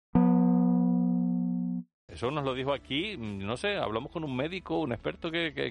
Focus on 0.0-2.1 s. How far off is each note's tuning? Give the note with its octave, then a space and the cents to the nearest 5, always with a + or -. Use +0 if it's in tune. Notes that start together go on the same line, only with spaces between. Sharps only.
F3 +45 B3 -20